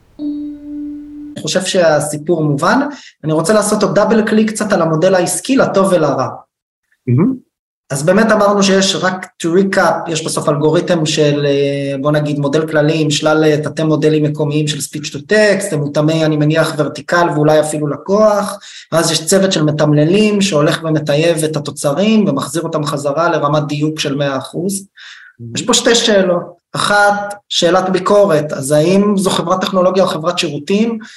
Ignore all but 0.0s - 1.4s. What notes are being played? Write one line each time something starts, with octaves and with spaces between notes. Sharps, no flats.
D4